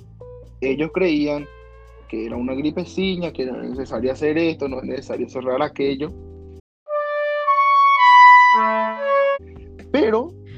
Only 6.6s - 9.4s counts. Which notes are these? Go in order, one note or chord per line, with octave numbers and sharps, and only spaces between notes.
D5
C#6
B5
A3
C#5